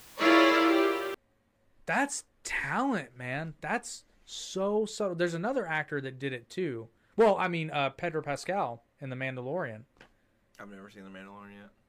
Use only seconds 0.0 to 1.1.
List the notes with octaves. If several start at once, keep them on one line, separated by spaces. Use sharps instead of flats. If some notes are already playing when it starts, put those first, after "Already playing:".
E4 F4 G#4 A#4 C#5 D5
G4